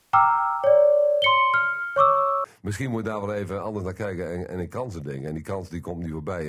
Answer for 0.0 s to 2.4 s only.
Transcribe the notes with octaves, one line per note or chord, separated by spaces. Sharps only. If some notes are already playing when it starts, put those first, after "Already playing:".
G5 A#5 D6 E6 F6
C#5 D5
C6 C#7 G7
F6
C#5 C#6 D6 E6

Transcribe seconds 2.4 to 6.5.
misschien moet je daar wel even anders naar kijken en, en in kansen denken. En die kans die komt niet voorbij.